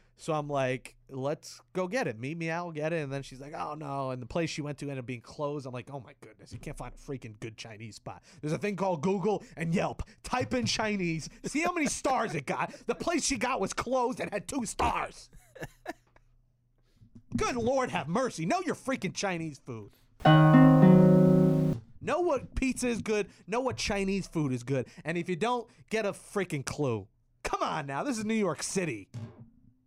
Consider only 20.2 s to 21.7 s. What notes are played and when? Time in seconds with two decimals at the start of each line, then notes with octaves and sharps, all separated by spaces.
20.25 D#3 F#5
20.53 C4
20.82 F#3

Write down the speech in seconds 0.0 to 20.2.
so i'm like let's go get it. Meet me out get it. And then she's like oh no. And the place she went to ended up being closed. I'm like oh my goodness. You can't find a freaking good chinese spot. There's a thing called google and yelp. Type in chinese. See how many stars it got. The place she got was closed and had two stars. Good lord have mercy. Know your freaking chinese food.